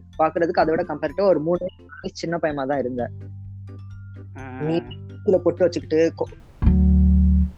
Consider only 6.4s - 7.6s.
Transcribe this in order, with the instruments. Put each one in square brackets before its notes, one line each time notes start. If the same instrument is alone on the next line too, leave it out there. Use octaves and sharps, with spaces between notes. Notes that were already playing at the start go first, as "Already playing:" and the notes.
[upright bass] D2 F#3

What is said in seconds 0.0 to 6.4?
பாக்குறதுக்கு அதோட கம்பேரிட்டிவா ஒரு மூணு சின்ன பையமா தான் இருந்த. நீ பொட்டு வச்சுக்கிட்டு